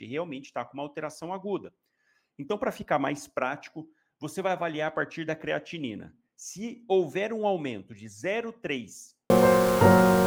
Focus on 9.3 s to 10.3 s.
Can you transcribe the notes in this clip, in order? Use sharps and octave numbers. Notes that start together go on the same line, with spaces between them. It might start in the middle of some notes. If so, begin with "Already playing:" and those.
Already playing: A#2 F#3 C5
C5
A#2 F#3 A#4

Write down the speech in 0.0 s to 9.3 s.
realmente está com uma alteração aguda. Então, para ficar mais prático, você vai avaliar a partir da creatinina. Se houver um aumento de 0,3